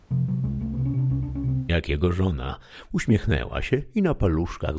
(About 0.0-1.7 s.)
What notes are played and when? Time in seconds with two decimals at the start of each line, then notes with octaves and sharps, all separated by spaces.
0.11 C3 F3
0.28 C3 F#3
0.44 C2 G#3
0.60 C2 A3
0.73 C3 B3
0.85 C#4
0.94 C3 D4
1.10 C2 C#4
1.23 C2 D4
1.35 C#4
1.44 C3 C4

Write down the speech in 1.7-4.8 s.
jak jego żona. Uśmiechnęła się i na paluszkach